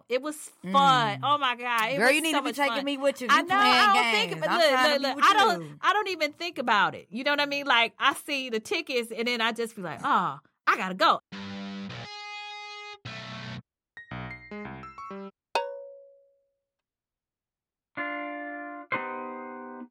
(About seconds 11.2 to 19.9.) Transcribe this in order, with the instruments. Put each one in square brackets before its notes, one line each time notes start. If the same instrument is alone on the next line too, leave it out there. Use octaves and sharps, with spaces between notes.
[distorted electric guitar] G2
B1 A#2
G#4
B1 A3
[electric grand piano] A#6
B1
C7
G#3
C2
E6
C#6
G3
[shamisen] B4 C#5 A#5
[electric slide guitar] D4 F4
B3 D#4 G4 B4 C5